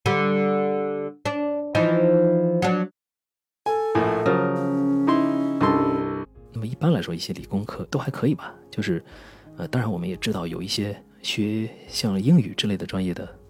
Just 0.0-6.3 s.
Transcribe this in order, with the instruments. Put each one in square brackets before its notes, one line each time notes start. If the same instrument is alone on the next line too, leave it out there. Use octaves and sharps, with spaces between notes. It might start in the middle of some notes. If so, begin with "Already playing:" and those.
[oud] D3 G3
D4
E3 F3 D#4
F#3 D4
[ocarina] A4 [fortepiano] G#5
[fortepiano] A#1 A2 G#5
[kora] C#3 F3 F#3 [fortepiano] A#4
[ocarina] C#4
[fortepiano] D#4 E4 C6
[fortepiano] C2 D#5 C6 [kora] G2 A4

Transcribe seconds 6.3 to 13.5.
那么一般来说，一些理工科都还可以吧。就是，呃，当然我们也知道有一些学像英语之类的专业的